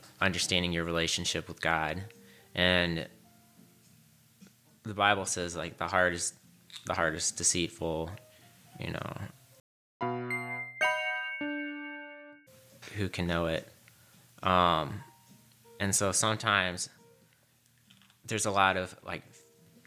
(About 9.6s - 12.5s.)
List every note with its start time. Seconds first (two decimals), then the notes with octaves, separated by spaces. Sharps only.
10.01 B2 F5 B5
10.30 C7
10.81 D#5 F#5 B5 G6 C#7 F7
11.41 D4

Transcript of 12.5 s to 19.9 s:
who can know it? Um, and so sometimes there's a lot of like